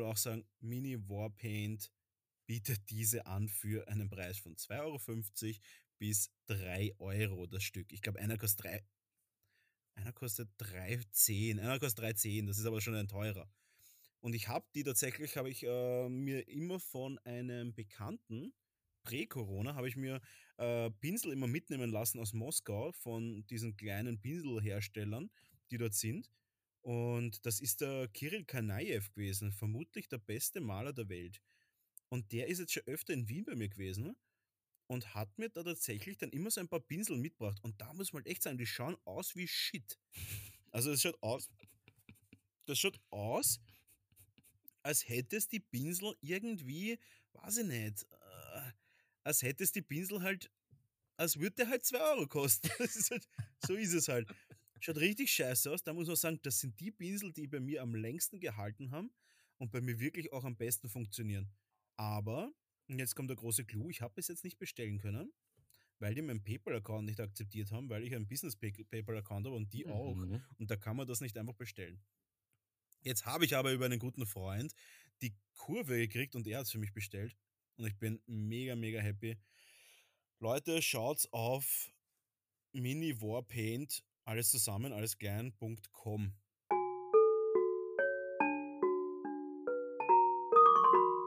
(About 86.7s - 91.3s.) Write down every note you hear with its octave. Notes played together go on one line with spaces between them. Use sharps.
F#4 G#5
A4
F#4
C#5
D4 A5
F#4
D4
B4
A5
F#4 A#5
A#4 D#6
D6
C#6
C6
F#4 B5